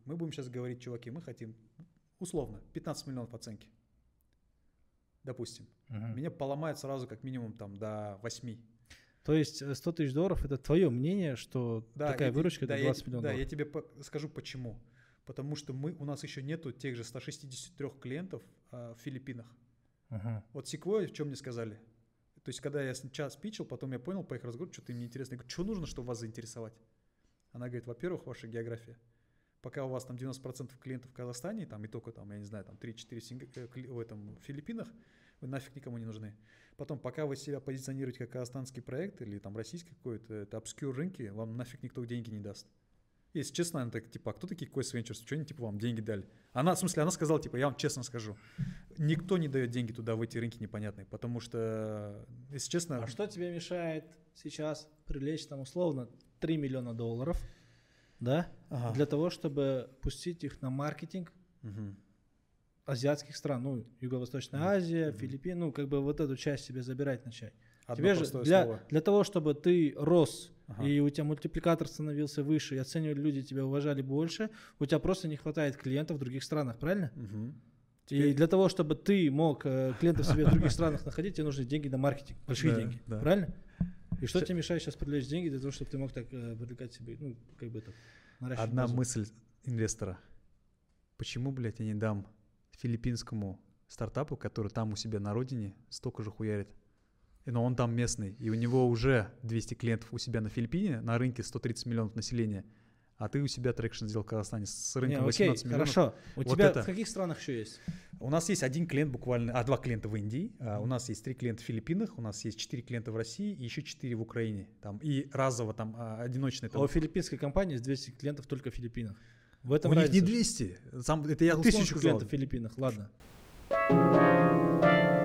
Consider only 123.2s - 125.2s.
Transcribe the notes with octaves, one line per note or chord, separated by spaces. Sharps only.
C#5 E5
C3 E3 F3 C#4 G#4
D4 F4 C5 C#5 D#5
E3
D3 F3 D4 D5 E5 F5